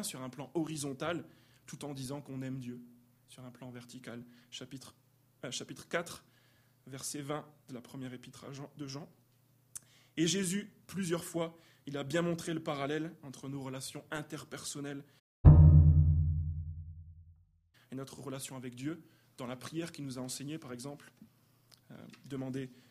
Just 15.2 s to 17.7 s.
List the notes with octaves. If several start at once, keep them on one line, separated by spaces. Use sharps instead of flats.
F#1 E2 D3 D#3